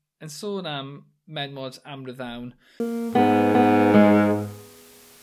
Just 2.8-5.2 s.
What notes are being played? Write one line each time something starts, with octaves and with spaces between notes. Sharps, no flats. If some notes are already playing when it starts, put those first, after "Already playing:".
Already playing: A#3
G#2 B3
B3
G#3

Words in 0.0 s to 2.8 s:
yn sôn am menmod amryddawn,